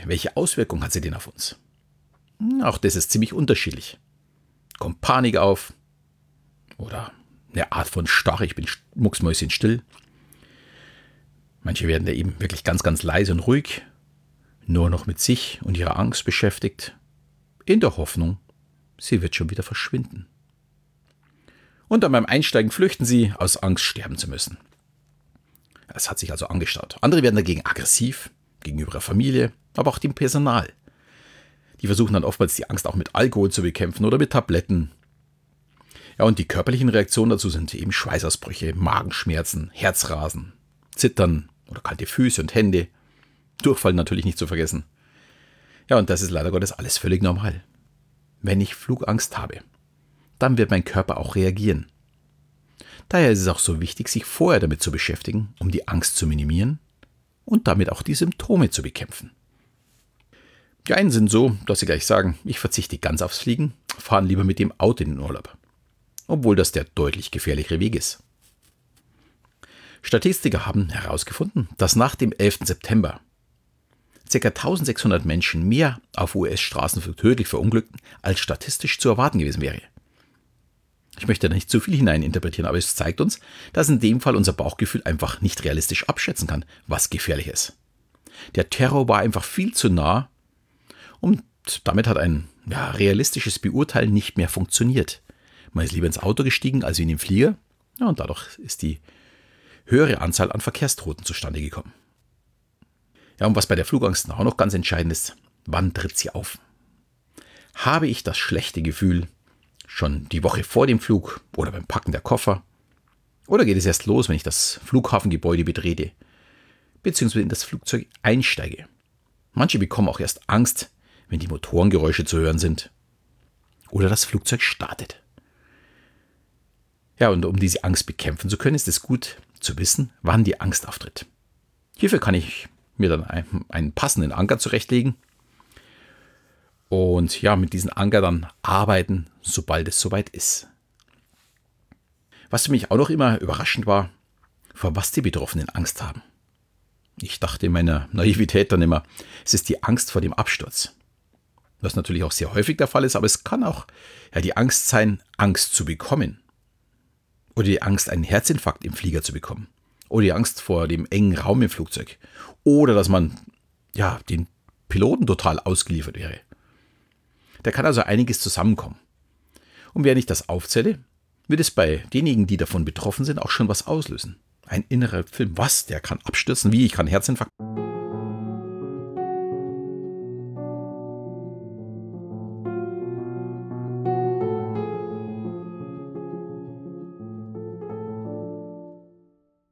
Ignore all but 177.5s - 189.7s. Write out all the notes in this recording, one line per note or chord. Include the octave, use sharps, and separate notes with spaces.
A2
F3 G#4
F3
A2
A2
F#3
F#3
C#3
C#3
F#3 F#4
F#3
C#3
C#3
F#3
F#3
B2
B2
F#3 D4
F#3
B2
B2
F3
F3
A2
A2
F3
F3
A2
A2
F#3 F4
F#3
B2
B2
F#3
F#3
B2
B2
F3 F#4
F3
A2 A4
A2
F3 G#4
F3
A2
A2
F3
F3
C#3
C#3
F3 G#4
F3
C#3
C#3
F3
F3
A2
A2
F3 A4
F3
G#4
A2 A4
A2
F3 D4
F3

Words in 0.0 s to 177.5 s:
welche Auswirkungen hat sie denn auf uns? Hm, auch das ist ziemlich unterschiedlich. Kommt Panik auf? Oder eine Art von Starre, ich bin mucksmäuschen still. Manche werden da eben wirklich ganz, ganz leise und ruhig, nur noch mit sich und ihrer Angst beschäftigt, in der Hoffnung, sie wird schon wieder verschwinden. Und dann beim Einsteigen flüchten sie, aus Angst sterben zu müssen. Es hat sich also angestaut. Andere werden dagegen aggressiv gegenüber der Familie, aber auch dem Personal. Die versuchen dann oftmals die Angst auch mit Alkohol zu bekämpfen oder mit Tabletten. Ja, und die körperlichen Reaktionen dazu sind eben Schweißausbrüche, Magenschmerzen, Herzrasen, Zittern oder kalte Füße und Hände. Durchfall natürlich nicht zu vergessen. Ja, und das ist leider Gottes alles völlig normal. Wenn ich Flugangst habe, dann wird mein Körper auch reagieren. Daher ist es auch so wichtig, sich vorher damit zu beschäftigen, um die Angst zu minimieren und damit auch die Symptome zu bekämpfen. Die einen sind so, dass sie gleich sagen, ich verzichte ganz aufs Fliegen, fahren lieber mit dem Auto in den Urlaub. Obwohl das der deutlich gefährlichere Weg ist. Statistiker haben herausgefunden, dass nach dem 11. September ca. 1600 Menschen mehr auf US-Straßen tödlich verunglückten, als statistisch zu erwarten gewesen wäre. Ich möchte da nicht zu viel hineininterpretieren, aber es zeigt uns, dass in dem Fall unser Bauchgefühl einfach nicht realistisch abschätzen kann, was gefährlich ist. Der Terror war einfach viel zu nah und damit hat ein ja, realistisches Beurteilen nicht mehr funktioniert. Man ist lieber ins Auto gestiegen als in den Flieger ja, und dadurch ist die höhere Anzahl an Verkehrstoten zustande gekommen. Ja, und was bei der Flugangst auch noch ganz entscheidend ist, wann tritt sie auf? Habe ich das schlechte Gefühl, Schon die Woche vor dem Flug oder beim Packen der Koffer? Oder geht es erst los, wenn ich das Flughafengebäude betrete, beziehungsweise in das Flugzeug einsteige? Manche bekommen auch erst Angst, wenn die Motorengeräusche zu hören sind oder das Flugzeug startet. Ja, und um diese Angst bekämpfen zu können, ist es gut zu wissen, wann die Angst auftritt. Hierfür kann ich mir dann einen passenden Anker zurechtlegen und ja, mit diesen Anker dann arbeiten, sobald es soweit ist. Was für mich auch noch immer überraschend war, vor was die Betroffenen Angst haben. Ich dachte in meiner Naivität dann immer, es ist die Angst vor dem Absturz. Was natürlich auch sehr häufig der Fall ist, aber es kann auch ja, die Angst sein, Angst zu bekommen. Oder die Angst, einen Herzinfarkt im Flieger zu bekommen. Oder die Angst vor dem engen Raum im Flugzeug. Oder dass man ja, den Piloten total ausgeliefert wäre. Da kann also einiges zusammenkommen. Und während ich das aufzähle, wird es bei denjenigen, die davon betroffen sind, auch schon was auslösen. Ein innerer Film. Was? Der kann abstürzen? Wie? Ich kann Herzinfarkt